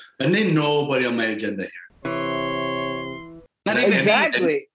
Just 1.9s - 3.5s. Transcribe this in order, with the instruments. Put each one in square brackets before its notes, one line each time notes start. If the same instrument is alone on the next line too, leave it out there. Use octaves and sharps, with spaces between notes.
[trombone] C3 [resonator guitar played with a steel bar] E3 [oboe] C#5 [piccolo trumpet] C6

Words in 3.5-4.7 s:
Not And- even and- Exactly.